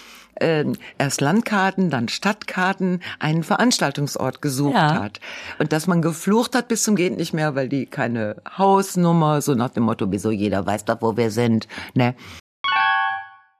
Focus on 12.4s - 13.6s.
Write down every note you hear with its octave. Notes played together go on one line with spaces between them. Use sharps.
G5 A5 C#6 F#6 G#6